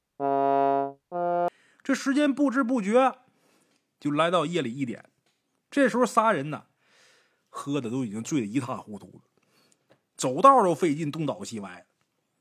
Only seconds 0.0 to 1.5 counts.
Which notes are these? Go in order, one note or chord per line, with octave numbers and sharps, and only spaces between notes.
C#3
F3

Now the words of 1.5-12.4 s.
这时间不知不觉就来到夜里一点。这时候仨人呢，喝的都已经醉得一塌糊涂了，走道都费劲，东倒西歪。